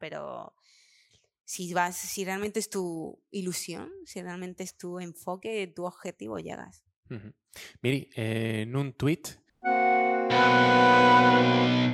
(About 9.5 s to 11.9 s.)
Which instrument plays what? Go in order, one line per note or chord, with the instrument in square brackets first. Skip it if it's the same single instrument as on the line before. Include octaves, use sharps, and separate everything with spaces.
[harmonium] A#3 C4 F#4 [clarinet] F#5
[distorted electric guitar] B1 [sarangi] B4 [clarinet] F#5